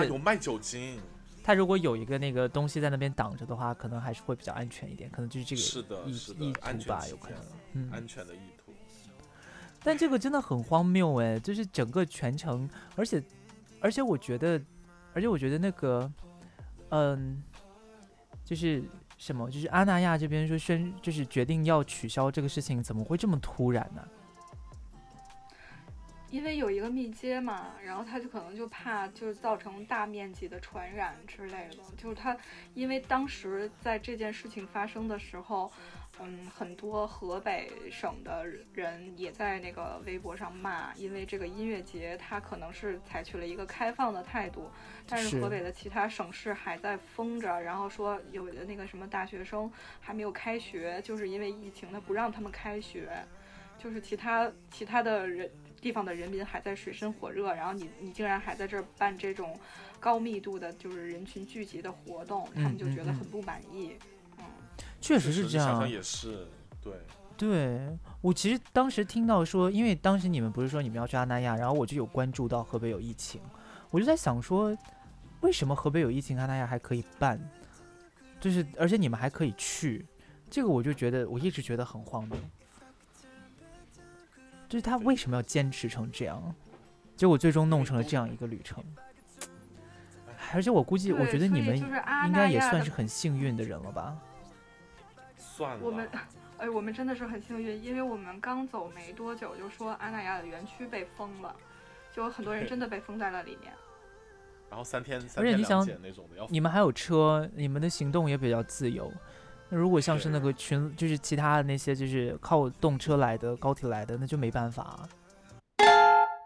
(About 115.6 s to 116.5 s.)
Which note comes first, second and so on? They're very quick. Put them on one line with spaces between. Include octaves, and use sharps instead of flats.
G#4 A5 F5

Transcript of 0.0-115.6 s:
是有卖酒精，他如果有一个那个东西在那边挡着的话，可能还是会比较安全一点，可能就是这个是的，意是意图吧，有可能。嗯，安全的意图。但这个真的很荒谬哎，就是整个全程，而且而且我觉得，而且我觉得那个，嗯，就是什么，就是阿那亚这边说宣，就是决定要取消这个事情，怎么会这么突然呢、因为有一个密接嘛，然后他就可能就怕就是造成大面积的传染之类的，就是他因为当时在这件事情发生的时候，嗯，很多河北省的人也在那个微博上骂，因为这个音乐节他可能是采取了一个开放的态度，但是是河北的其他省市还在封着，然后说有的那个什么大学生还没有开学，就是因为疫情，他不让他们开学。就是其他其他的人地方的人民还在水深火热，然后你你竟然还在这儿办这种高密度的，就是人群聚集的活动，他们就觉得很不满意。嗯，确实是这样。想想。也是，对，对。我其实当时听到说，因为当时你们不是说你们要去阿那亚，然后我就有关注到河北有疫情，我就在想说，为什么河北有疫情，阿那亚还可以办，就是而且你们还可以去，这个我就觉得我一直觉得很荒谬，就是他为什么要坚持成这样，结果最终弄成了这样一个旅程。而且我估计，我觉得你们应该也算是很幸运的人了吧？算了。我们，哎，我们真的是很幸运，因为我们刚走没多久，就说阿那亚的园区被封了，就有很多人真的被封在了里面。然后三天三天两而且你想检那种的，你们还有车，你们的行动也比较自由。那如果像是那个群，就是其他的那些，就是靠动车来的、高铁来的，那就没办法啊。